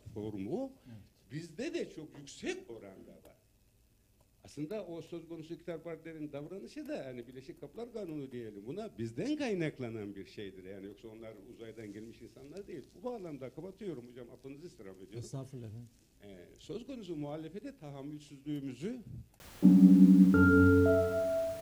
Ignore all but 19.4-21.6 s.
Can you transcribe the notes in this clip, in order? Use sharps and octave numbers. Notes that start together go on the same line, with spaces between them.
F#3 G3 B3 C#4 D4
F#2 C#4 A4 F6
E5